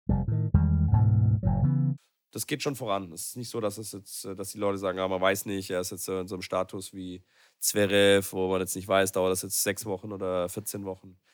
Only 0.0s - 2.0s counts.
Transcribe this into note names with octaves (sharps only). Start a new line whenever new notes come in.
F1 G3
A2 D#3
E2 D#3 G3 G#3
D2 G#2 B2 E3
F#1 A2 F#3
C#3 E3 B3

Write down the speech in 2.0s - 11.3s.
das geht schon voran. Es ist nicht so, dass, es jetzt, dass die Leute sagen, ah, man weiß nicht, er ist jetzt in so einem Status wie Zverev, wo man jetzt nicht weiß, dauert das jetzt sechs Wochen oder 14 Wochen.